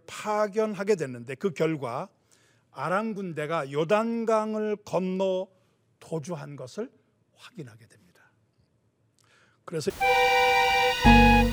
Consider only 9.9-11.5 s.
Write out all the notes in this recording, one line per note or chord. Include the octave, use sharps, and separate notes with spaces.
B4 G5 A#5
G1 A#3 G#5